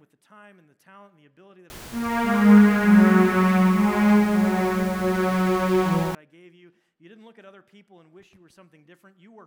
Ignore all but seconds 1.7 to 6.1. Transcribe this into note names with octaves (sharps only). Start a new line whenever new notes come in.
A#3
G#3
F#3
F#3
G#3
G#3
F#3
F#3
F#3
E3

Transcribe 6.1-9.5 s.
I gave you. You didn't look at other people and wish you were something different. You were